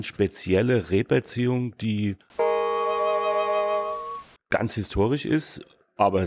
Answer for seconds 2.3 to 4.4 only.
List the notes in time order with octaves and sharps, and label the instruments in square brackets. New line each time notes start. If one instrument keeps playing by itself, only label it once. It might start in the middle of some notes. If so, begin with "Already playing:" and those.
[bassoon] G#3 [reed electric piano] A#4 [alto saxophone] D#5 [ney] C#6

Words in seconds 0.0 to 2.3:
spezielle Reberziehung, die